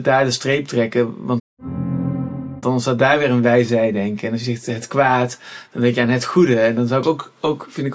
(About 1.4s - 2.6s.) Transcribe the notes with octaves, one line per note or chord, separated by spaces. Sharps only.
F1 C#3 C4